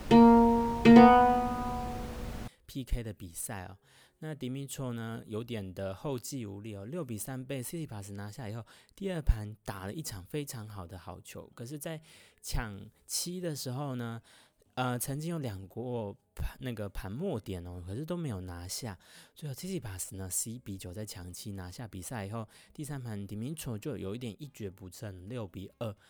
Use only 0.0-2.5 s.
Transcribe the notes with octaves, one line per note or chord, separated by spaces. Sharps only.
A#3
A#3
B3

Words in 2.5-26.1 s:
PK 的比赛哦。那 Dimitro 呢，有点的后继无力哦，六比三被 z c p a s 拿下以后，第二盘打了一场非常好的好球，可是，在抢七的时候呢。呃，曾经有两过盘那个盘末点哦，可是都没有拿下。最后 c c p a s 呢十一比九在抢七拿下比赛以后，第三盘 Dimitro 就有一点一蹶不振，六比二